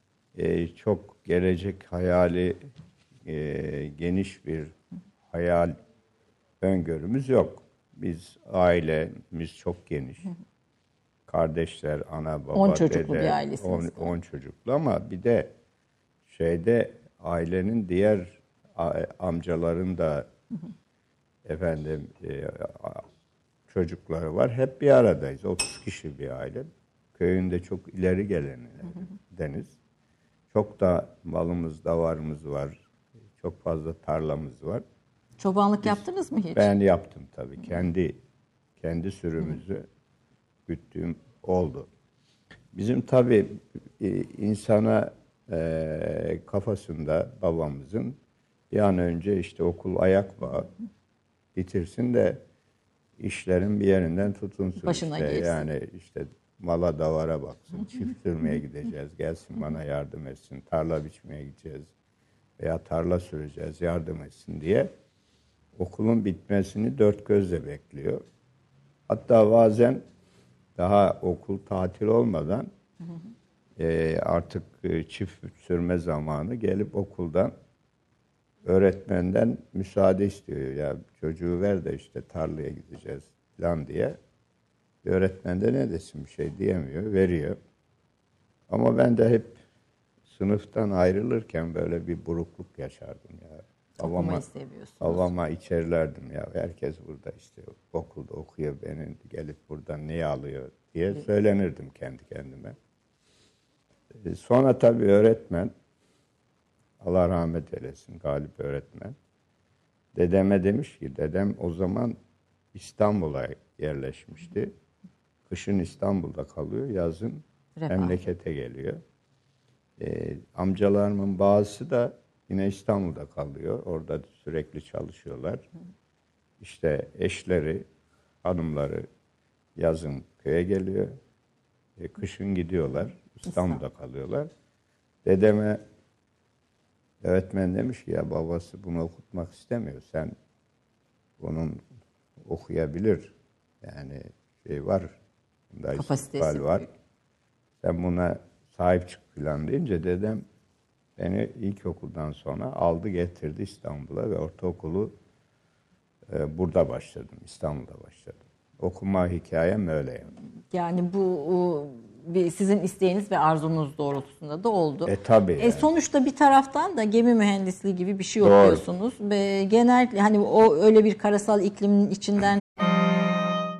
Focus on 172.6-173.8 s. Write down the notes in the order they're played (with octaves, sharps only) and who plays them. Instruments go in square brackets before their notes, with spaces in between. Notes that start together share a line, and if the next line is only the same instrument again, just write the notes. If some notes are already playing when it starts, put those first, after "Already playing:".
[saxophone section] C3 D#4 D#5 [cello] F3 G3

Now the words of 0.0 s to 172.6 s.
e, çok gelecek hayali e, geniş bir hayal öngörümüz yok. Biz ailemiz çok geniş. Kardeşler, ana, baba, 10 çocuklu dede, bir ailesiniz. 10 çocuklu ama bir de şeyde ailenin diğer amcaların da efendim e, çocukları var. Hep bir aradayız. 30 kişi bir aile. Köyünde çok ileri geleni deniz. Çok da malımız, davarımız var. Çok fazla tarlamız var. Çobanlık Biz, yaptınız mı hiç? Ben yaptım tabii. Kendi kendi sürümüzü güttüğüm oldu. Bizim tabii e, insana e, kafasında babamızın bir an önce işte okul ayak bağı bitirsin de işlerin bir yerinden tutunsun. Başına işte. gelsin. Yani işte mala davara baksın, çift sürmeye gideceğiz, gelsin bana yardım etsin, tarla biçmeye gideceğiz veya tarla süreceğiz, yardım etsin diye okulun bitmesini dört gözle bekliyor. Hatta bazen daha okul tatil olmadan e, artık e, çift sürme zamanı gelip okuldan öğretmenden müsaade istiyor. Ya çocuğu ver de işte tarlaya gideceğiz falan diye. Öğretmen de ne desin bir şey diyemiyor, veriyor. Ama ben de hep sınıftan ayrılırken böyle bir burukluk yaşardım ya. Okumayı seviyorsunuz. Havama içerlerdim ya. Herkes burada işte okulda okuyor beni gelip buradan neyi alıyor diye söylenirdim kendi kendime. E, sonra tabii öğretmen Allah rahmet eylesin Galip öğretmen. Dedeme demiş ki dedem o zaman İstanbul'a yerleşmişti. Kışın İstanbul'da kalıyor, yazın Refah. memlekete geliyor. Ee, amcalarımın bazısı da Yine İstanbul'da kalıyor. Orada sürekli çalışıyorlar. İşte eşleri, hanımları yazın köye geliyor. E, kışın gidiyorlar. İstanbul'da kalıyorlar. Dedeme öğretmen demiş ki ya babası bunu okutmak istemiyor. Sen bunun okuyabilir. Yani şey var. Bunda Kapasitesi var. Sen buna sahip çık falan deyince dedem Beni ilkokuldan sonra aldı getirdi İstanbul'a ve ortaokulu e, burada başladım. İstanbul'da başladım. Okuma hikayem öyle yani. Yani bu o, bir sizin isteğiniz ve arzunuz doğrultusunda da oldu. E, tabii E, yani. sonuçta bir taraftan da gemi mühendisliği gibi bir şey Doğru. okuyorsunuz. Ve genel hani o öyle bir karasal iklimin içinden